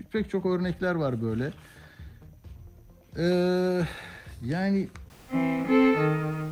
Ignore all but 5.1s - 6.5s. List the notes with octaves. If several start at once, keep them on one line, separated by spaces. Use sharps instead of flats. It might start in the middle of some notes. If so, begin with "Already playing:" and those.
E3 C4
C4 A4
D#3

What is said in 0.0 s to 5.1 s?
Pek çok örnekler var böyle. Ee, yani